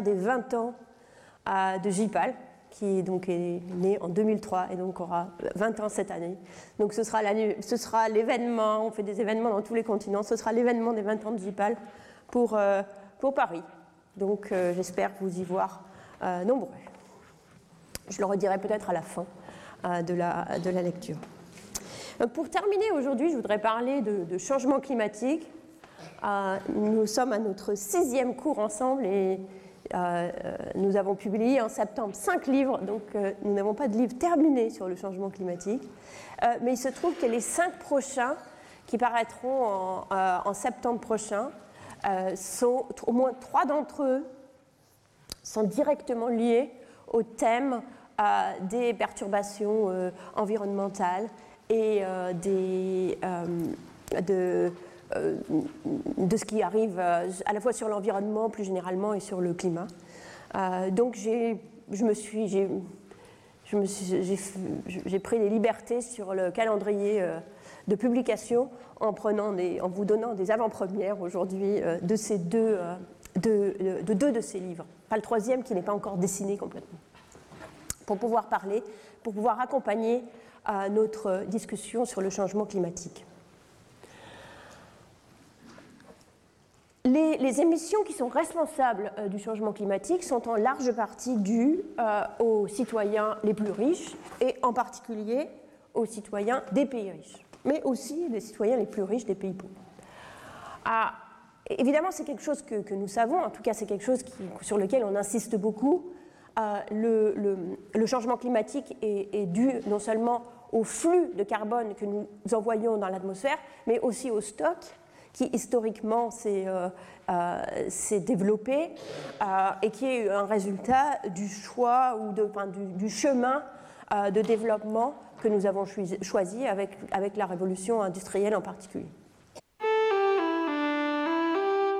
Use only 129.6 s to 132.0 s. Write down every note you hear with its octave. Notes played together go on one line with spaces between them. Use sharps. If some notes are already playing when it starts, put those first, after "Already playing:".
A4
G4
E4
D4
E4
G4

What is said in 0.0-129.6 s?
des 20 ans de JPAL, qui donc est né en 2003 et donc aura 20 ans cette année. Donc ce sera l'événement, on fait des événements dans tous les continents, ce sera l'événement des 20 ans de JPAL pour, euh, pour Paris. Donc euh, j'espère vous y voir euh, nombreux. Je le redirai peut-être à la fin de, la, de la lecture. Pour terminer aujourd'hui, je voudrais parler de, de changement climatique. Nous sommes à notre sixième cours ensemble et nous avons publié en septembre cinq livres, donc euh, nous n'avons pas de livre terminé sur le changement climatique. Euh, mais il se trouve que les cinq prochains, qui paraîtront en, euh, septembre prochain, euh, sont au moins trois d'entre eux sont directement liés au thème euh, des perturbations euh, environnementales et euh, des, euh, de, euh, de ce qui arrive euh, à la fois sur l'environnement plus généralement et sur le climat. Euh, donc j'ai, je me suis, j'ai, pris des libertés sur le calendrier euh, de publication en, prenant des, en vous donnant des avant-premières aujourd'hui euh, de, ces deux, euh, de, de- de deux de ces livres. Pas le troisième qui n'est pas encore dessiné complètement. Pour pouvoir parler, pour pouvoir accompagner euh, notre discussion sur le changement climatique. Les, émissions qui sont responsables euh, du changement climatique sont en large partie dues euh, aux citoyens les plus riches et en particulier aux citoyens des pays riches, mais aussi les citoyens les plus riches des pays pauvres. Ah, évidemment, c'est quelque chose que, nous savons, en tout cas c'est quelque chose sur lequel on insiste beaucoup. Euh, le, changement climatique est, est dû non seulement au flux de carbone que nous envoyons dans l'atmosphère, mais aussi au stock qui historiquement s'est euh, euh, développé euh, et qui est un résultat du choix ou du, chemin de développement que nous avons choisi, avec, la révolution industrielle en particulier.